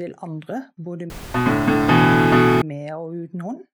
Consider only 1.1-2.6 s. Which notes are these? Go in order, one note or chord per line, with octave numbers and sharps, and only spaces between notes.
B2
A2 D3
A2 D3
B2 E3
B2 E3